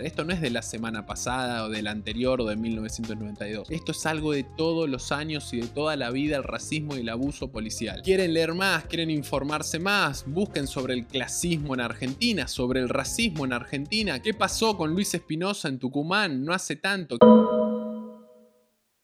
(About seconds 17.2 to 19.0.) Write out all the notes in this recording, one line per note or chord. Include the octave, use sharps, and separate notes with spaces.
A3 B4 D#5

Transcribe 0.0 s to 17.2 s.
Esto no es de la semana pasada o del anterior o de 1992. Esto es algo de todos los años y de toda la vida el racismo y el abuso policial. ¿Quieren leer más? ¿Quieren informarse más? Busquen sobre el clasismo en Argentina, sobre el racismo en Argentina. ¿Qué pasó con Luis Espinosa en Tucumán no hace tanto?